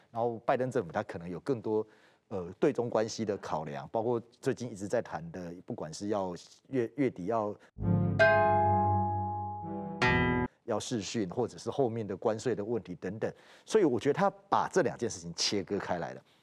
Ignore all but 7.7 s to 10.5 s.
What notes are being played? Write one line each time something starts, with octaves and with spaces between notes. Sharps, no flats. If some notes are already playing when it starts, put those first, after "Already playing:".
G#1 D3 F3
G2 F4 G#4 E5 G#5 G6
E3 G3
G#1 E2 B2